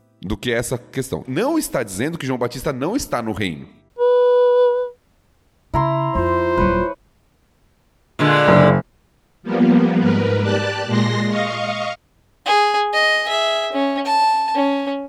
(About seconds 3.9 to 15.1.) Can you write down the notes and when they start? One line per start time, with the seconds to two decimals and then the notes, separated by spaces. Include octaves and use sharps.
3.99 B4
5.74 C#3 E4 A#5 C6
6.15 F2 F4 C5
6.57 D#1 F#3 B4 C#5
8.19 A#2 D3 G#3
8.48 F#1
9.43 F3 G3 A#3 B3
10.00 G#2 A#4 B4
10.42 G4 D5 A5 F#6
10.86 A#2 G#3 C6 A#6
11.29 D#5 F5 C#6
12.45 G#4
12.93 D#5
13.26 G#4 E5
13.73 C#4
14.05 A5
14.55 C#4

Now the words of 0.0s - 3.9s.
do que essa questão. Não está dizendo que João Batista não está no reino.